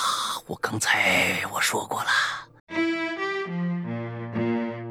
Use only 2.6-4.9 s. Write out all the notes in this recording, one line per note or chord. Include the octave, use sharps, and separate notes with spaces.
E4
G4
F3
A#2
A#2